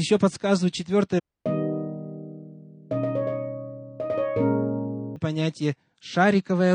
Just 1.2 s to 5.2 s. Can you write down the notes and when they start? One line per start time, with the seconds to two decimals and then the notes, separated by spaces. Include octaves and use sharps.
1.46 D#3 G3 B3 D#5
2.91 B2 G3 C#4 D#5
3.03 D#5
3.15 C#5
3.27 D#5
4.00 D#5
4.10 D#5
4.18 C#5
4.36 A#2 G#3 C#4 A#4